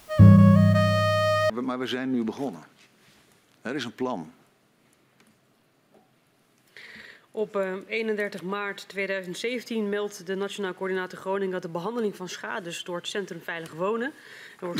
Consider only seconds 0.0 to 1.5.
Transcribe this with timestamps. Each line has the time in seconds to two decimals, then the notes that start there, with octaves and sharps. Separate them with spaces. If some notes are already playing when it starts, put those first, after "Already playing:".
0.09 D#5
0.19 G#2 E3 G3 C#5
0.38 C#5
0.56 D#5
0.74 D#5